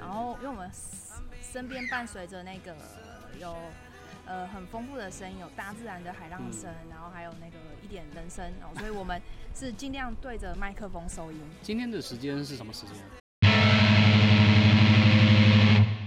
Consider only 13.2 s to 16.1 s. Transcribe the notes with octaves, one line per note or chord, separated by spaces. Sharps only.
G#2 A3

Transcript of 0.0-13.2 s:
然后因为我们身边伴随着那个有。呃，很丰富的声音，有大自然的海浪声，然后还有那个一点人声哦，所以我们是尽量对着麦克风收音。今天的时间是什么时间？